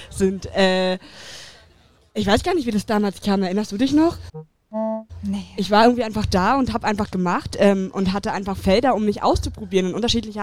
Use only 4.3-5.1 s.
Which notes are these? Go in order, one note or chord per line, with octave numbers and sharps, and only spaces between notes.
D#3
A3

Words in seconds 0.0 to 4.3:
sind. Äh, ich weiß gar nicht, wie das damals kam. Erinnerst du dich noch?